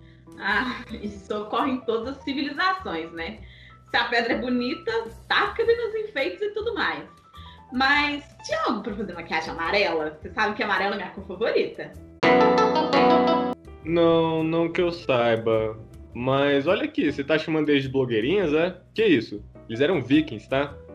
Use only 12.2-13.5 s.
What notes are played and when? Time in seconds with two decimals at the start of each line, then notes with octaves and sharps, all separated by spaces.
12.23 F#2 E3 B3 B4
12.41 A4
12.58 A4
12.75 D#4
12.93 F#2 E3 B3 C#4
13.10 E4
13.27 E4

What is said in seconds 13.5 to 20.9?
Não, não que eu saiba. Mas olha aqui, você tá chamando eles de blogueirinhas, é? Que isso? Eles eram vikings, tá?